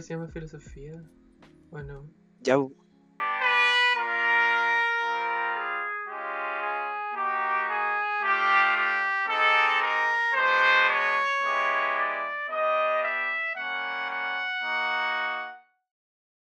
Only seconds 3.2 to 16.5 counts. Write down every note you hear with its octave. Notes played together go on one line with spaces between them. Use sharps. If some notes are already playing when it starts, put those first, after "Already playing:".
Already playing: G3 B3 D4 G4
B4
A#3 D4 F4 A#4
G3 C4 F4
G#4
G#3 C#4 F4 G4
G#4
A#3 D#4 F#4 G4
G#4
A3 D4 F4 G4
G4
G#3 C4 D#4 G4 A4
A#4
G#3 B3 D4 F#4 C5
C#5
G#3 B3 E4 G4
D5
B3 D4 G4 D#5
E5
G3 A#3 C#4 F#5
F#5
A#3 D#4 F#4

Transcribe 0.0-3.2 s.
se llama filosofía. Bueno. Ya,